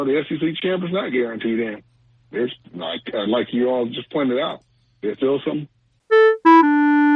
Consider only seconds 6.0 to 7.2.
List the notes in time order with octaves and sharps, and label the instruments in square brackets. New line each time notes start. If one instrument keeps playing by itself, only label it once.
[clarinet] A4
E4
D4